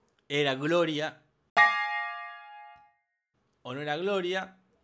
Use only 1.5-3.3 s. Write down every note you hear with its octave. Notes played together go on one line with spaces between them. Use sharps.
F5 G#5 D6 A#6 C7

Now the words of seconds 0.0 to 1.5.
era Gloria